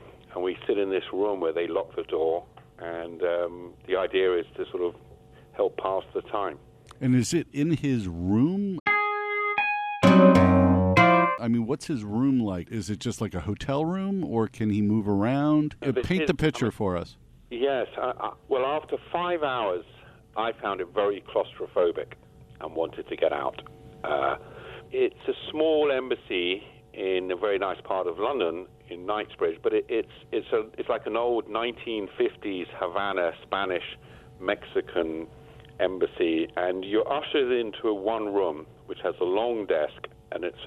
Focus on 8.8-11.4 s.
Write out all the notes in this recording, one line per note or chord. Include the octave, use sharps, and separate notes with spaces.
G#4
G#5
F#3 G3 C4 C#4 D#4
F#2
F3 E4 C5 D5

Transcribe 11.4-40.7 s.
I mean, what's his room like? Is it just like a hotel room, or can he move around? Paint is, the picture I mean, for us. Yes. I, I, well, after five hours, I found it very claustrophobic and wanted to get out. Uh, it's a small embassy in a very nice part of London, in Knightsbridge, but it, it's it's a it's like an old 1950s Havana Spanish Mexican embassy, and you're ushered into a one room which has a long desk and it's